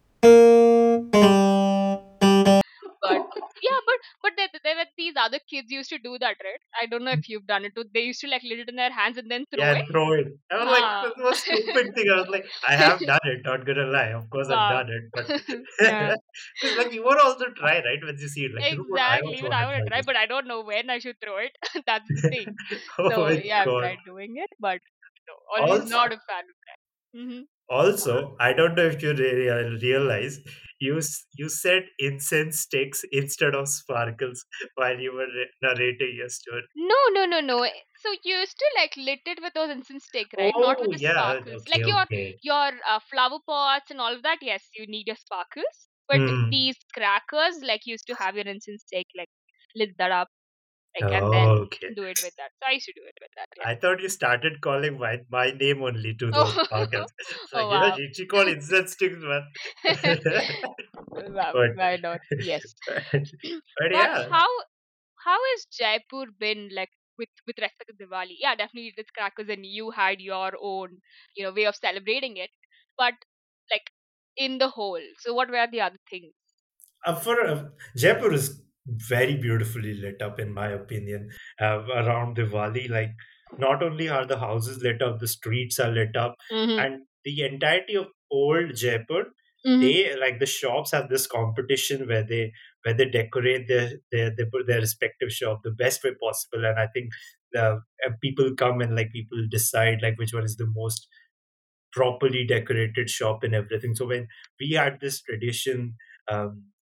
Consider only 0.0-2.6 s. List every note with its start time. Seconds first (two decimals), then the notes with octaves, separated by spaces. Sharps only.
0.23 A#3
1.13 G#3
1.22 G3
2.22 G3
2.46 G3